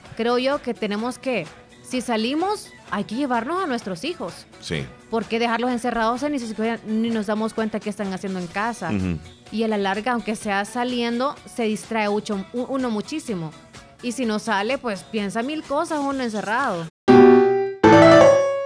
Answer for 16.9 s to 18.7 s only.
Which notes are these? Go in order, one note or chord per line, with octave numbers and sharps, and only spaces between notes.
B2 G4
A2 E3 A4
D5
E5
D5
C#5